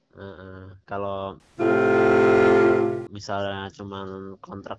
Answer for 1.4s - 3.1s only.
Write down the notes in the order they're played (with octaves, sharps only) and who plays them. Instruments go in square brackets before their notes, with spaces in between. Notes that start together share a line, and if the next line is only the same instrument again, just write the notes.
[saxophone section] A2 C3 F4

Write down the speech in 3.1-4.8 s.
misalnya cuman kontrak